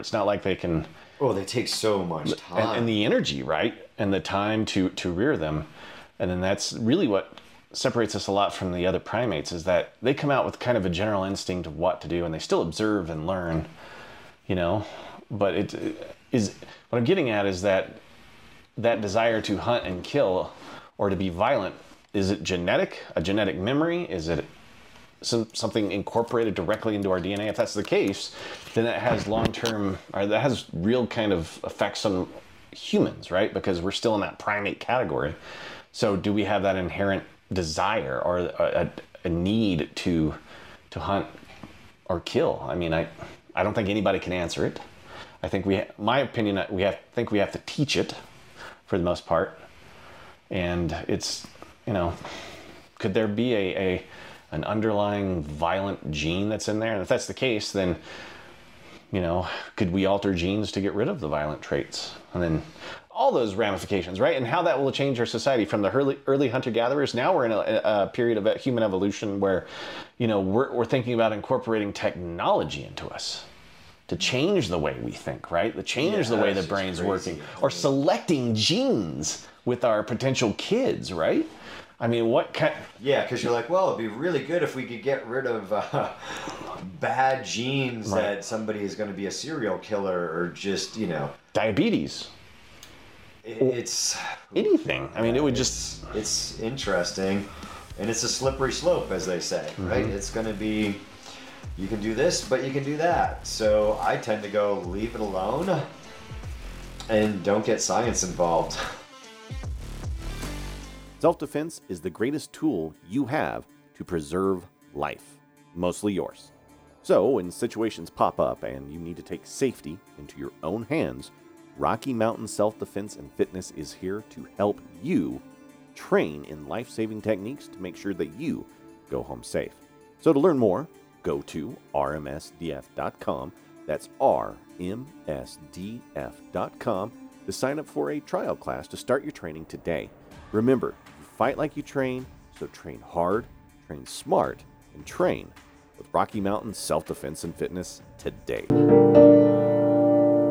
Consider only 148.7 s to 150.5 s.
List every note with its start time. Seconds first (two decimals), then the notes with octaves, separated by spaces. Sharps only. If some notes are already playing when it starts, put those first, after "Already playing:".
Already playing: A#2 D3
148.89 G3 A#3
149.15 A#3 D4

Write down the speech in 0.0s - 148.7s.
It's not like they can Oh, they take so much time. and, and the energy, right, and the time to to rear them, and then that's really what separates us a lot from the other primates is that they come out with kind of a general instinct of what to do, and they still observe and learn, you know. But it uh, is what I'm getting at is that that desire to hunt and kill or to be violent is it genetic, a genetic memory? Is it some, something incorporated directly into our DNA. If that's the case, then that has long term, or that has real kind of effects on humans, right? Because we're still in that primate category. So, do we have that inherent desire or a, a, a need to to hunt or kill? I mean, I I don't think anybody can answer it. I think we, my opinion, uh, we have think we have to teach it for the most part, and it's you know, could there be a, a an underlying violent gene that's in there? And if that's the case, then you know, could we alter genes to get rid of the violent traits? And then all those ramifications, right? And how that will change our society from the early, early hunter gatherers. Now we're in a, a period of human evolution where, you know, we're, we're thinking about incorporating technology into us to change the way we think, right? To change Yeah, the way the brain's crazy. working, or selecting genes with our potential kids, right? I mean, what kind? Yeah, because you're like, well, it'd be really good if we could get rid of uh, bad genes Right. that somebody is going to be a serial killer or just, you know, Diabetes, it's anything. I mean, it would just it's, it's interesting. and it's a slippery slope, as they say, right? It's going to be you can do this, but you can do that. So I tend to go leave it alone and don't get science involved. Self defense is the greatest tool you have to preserve life, mostly yours. So, when situations pop up and you need to take safety into your own hands, Rocky Mountain Self Defense and Fitness is here to help you train in life saving techniques to make sure that you go home safe. So, to learn more, go to rmsdf.com. That's rmsdf.com to sign up for a trial class to start your training today. Remember, fight like you train, so train hard, train smart, and train with Rocky Mountain Self Defense and Fitness today.